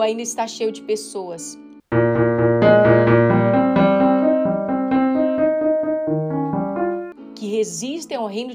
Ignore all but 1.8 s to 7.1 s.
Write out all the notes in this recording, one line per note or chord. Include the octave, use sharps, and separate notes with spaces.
A#2
A#2
A#2
G#3
A#2
A#2
G3
C4
G3
C4
D#4
G3
C4
C4
D#4
D#4
D#4
D#4
D#3
C#4
G3
F4